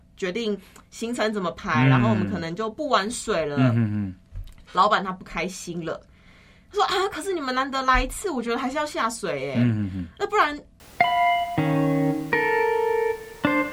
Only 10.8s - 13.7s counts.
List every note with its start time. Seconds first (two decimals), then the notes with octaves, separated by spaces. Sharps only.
11.01 F5 B5
11.58 D#3 C#4
12.33 A4 A#4
13.45 D4 C5